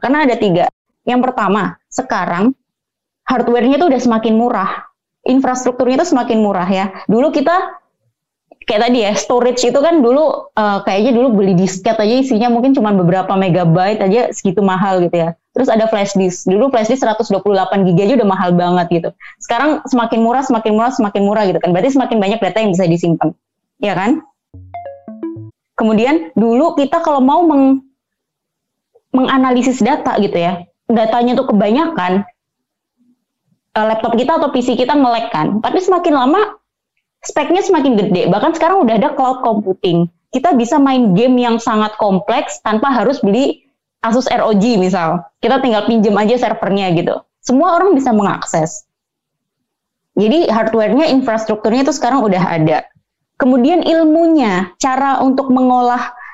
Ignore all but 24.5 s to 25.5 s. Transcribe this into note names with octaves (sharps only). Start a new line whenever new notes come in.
F#2
F5
C#5
A3
E4
A2